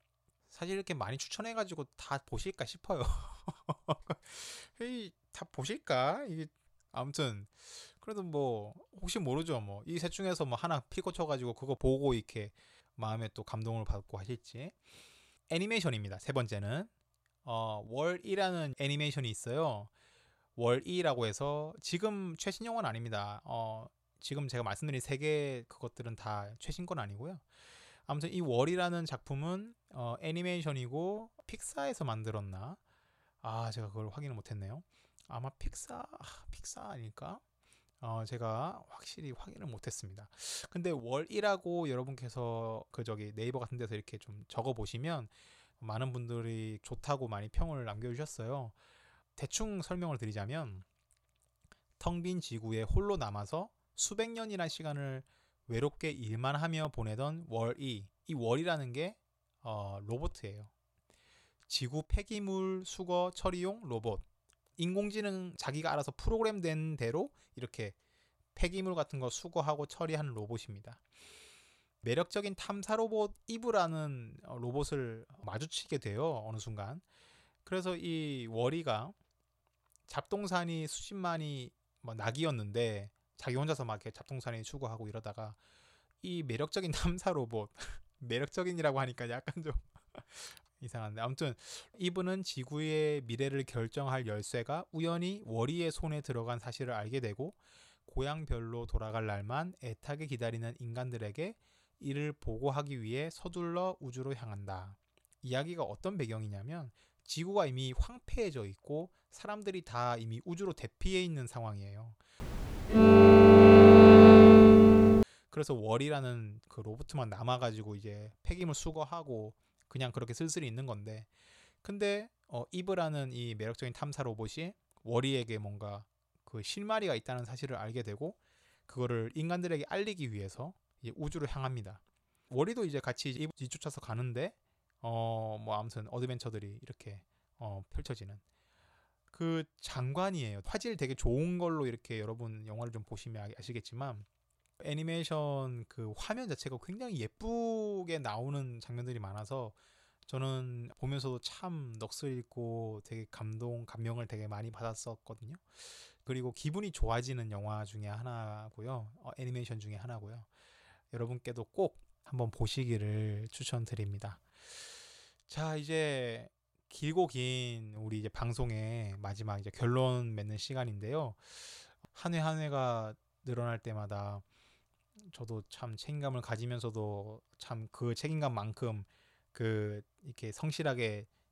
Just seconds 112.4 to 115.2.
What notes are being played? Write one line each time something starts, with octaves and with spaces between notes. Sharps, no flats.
G2 A3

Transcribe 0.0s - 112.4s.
사실 이렇게 많이 추천해가지고 다 보실까 싶어요. 다 보실까? 이게 아무튼 그래도 뭐 혹시 모르죠 뭐 이 셋 중에서 뭐 하나 피 꽂혀가지고 그거 보고 이렇게 마음에 또 감동을 받고 하실지 애니메이션입니다. 세 번째는 어, 월이라는 애니메이션이 있어요. 월이라고 해서 지금 최신 영화는 아닙니다. 어, 지금 제가 말씀드린 세 개 그것들은 다 최신 건 아니고요. 아무튼 이 월이라는 작품은 어, 애니메이션이고 픽사에서 만들었나? 아 제가 그걸 확인을 못했네요. 아마 픽사 아, 픽사 아닐까? 어, 제가 확실히 확인을 못했습니다. 근데 월이라고 여러분께서 그 저기 네이버 같은 데서 이렇게 좀 적어 보시면 많은 분들이 좋다고 많이 평을 남겨주셨어요. 대충 설명을 드리자면 텅 빈 지구에 홀로 남아서 수백 년이라는 시간을 외롭게 일만 하며 보내던 월이 이 월이라는 게 어, 로봇이에요. 지구 폐기물 수거 처리용 로봇. 인공지능 자기가 알아서 프로그램된 대로 이렇게 폐기물 같은 거 수거하고 처리하는 로봇입니다. 매력적인 탐사 로봇 이브라는 어, 로봇을 마주치게 돼요. 어느 순간. 그래서 이 월이가 잡동산이 수십만이 뭐 낙이었는데 자기 혼자서 막 이렇게 잡동산이 추구하고 이러다가 이 매력적인 탐사 로봇 매력적인이라고 하니까 약간 좀 이상한데 아무튼 이분은 지구의 미래를 결정할 열쇠가 우연히 월이의 손에 들어간 사실을 알게 되고 고향별로 돌아갈 날만 애타게 기다리는 인간들에게 이를 보고하기 위해 서둘러 우주로 향한다. 이야기가 어떤 배경이냐면 지구가 이미 황폐해져 있고 사람들이 다 이미 우주로 대피해 있는 상황이에요.